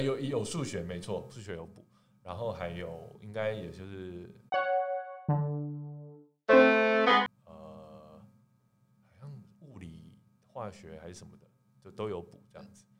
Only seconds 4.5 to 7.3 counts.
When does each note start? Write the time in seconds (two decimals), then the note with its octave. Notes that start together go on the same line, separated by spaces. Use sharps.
4.52 C#5 F#5
5.28 D3
6.49 A3 C4 C5
7.07 G#3 B3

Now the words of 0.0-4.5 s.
呃，有有数学没错，数学有补，然后还有应该也就是